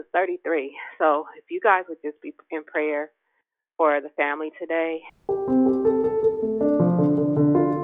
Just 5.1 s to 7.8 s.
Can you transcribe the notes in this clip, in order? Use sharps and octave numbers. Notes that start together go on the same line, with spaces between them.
G4
C4
G4
A4
A4
A4
A3
D4
F3
D3
D3
D3
F4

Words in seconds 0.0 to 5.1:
was 33. So if you guys would just be in prayer for the family today,